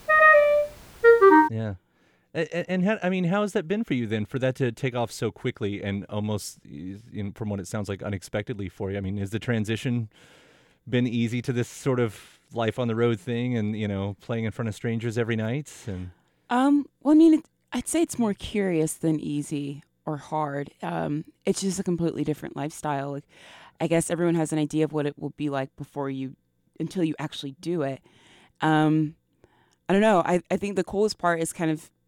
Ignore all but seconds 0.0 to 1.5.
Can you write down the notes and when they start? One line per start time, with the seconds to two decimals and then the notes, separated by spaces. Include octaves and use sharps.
0.09 D#5
0.21 D#5
0.33 D5
1.04 A#4
1.21 G4
1.31 D#4